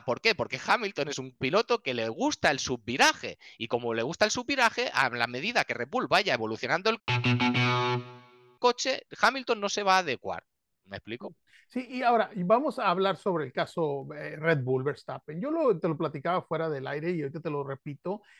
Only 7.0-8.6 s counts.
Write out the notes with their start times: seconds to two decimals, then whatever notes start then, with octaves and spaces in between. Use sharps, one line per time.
7.09 B2
7.25 B2
7.41 B2
7.56 B2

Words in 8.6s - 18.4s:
coche, Hamilton no se va a adecuar. ¿Me explico? Sí, y ahora vamos a hablar sobre el caso eh, Red Bull Verstappen. Yo lo, te lo platicaba fuera del aire y ahorita te lo repito.